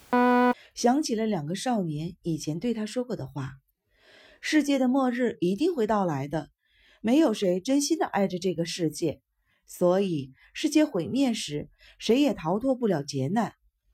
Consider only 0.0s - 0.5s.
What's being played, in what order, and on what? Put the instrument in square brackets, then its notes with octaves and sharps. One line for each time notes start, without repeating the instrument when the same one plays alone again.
[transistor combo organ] B3